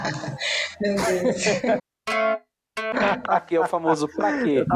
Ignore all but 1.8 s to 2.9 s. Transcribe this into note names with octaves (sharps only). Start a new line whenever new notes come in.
A3 C#4 F4
A3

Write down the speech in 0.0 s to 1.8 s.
Meu Deus.